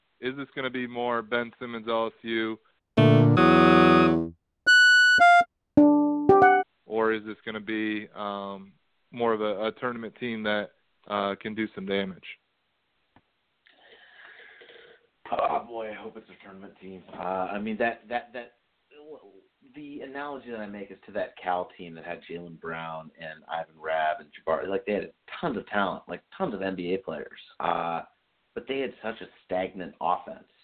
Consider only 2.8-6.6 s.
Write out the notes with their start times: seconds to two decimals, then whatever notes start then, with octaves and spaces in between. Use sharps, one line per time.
2.97 A#2 D3 A3
3.37 E2 F#3 D#6
4.67 F#6
5.20 F5
5.77 D4
6.29 G4
6.42 F#5